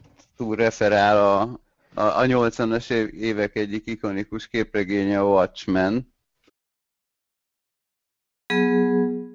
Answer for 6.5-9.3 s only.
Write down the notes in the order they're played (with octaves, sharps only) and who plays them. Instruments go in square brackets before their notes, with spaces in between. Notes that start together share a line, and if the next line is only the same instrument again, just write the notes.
[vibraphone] F#3 B3 G#4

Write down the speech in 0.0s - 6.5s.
túl referál a, a, a 80-as évek egyik ikonikus képregénye a Watchmen,